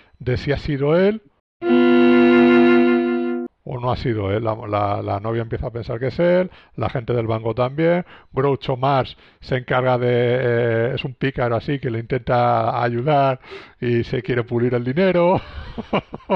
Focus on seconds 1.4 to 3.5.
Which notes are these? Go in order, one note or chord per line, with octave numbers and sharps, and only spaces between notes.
B3 F4